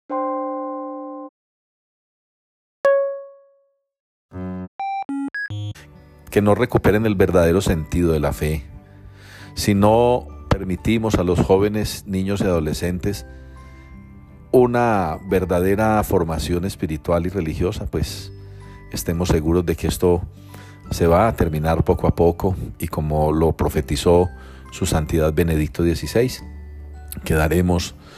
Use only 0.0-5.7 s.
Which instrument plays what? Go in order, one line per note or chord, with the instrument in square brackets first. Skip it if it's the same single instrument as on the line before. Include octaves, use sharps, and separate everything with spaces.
[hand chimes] D4 C5 G5 C6
[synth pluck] C#5
[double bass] F#2
[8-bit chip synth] G5
C#4
G#6
G#2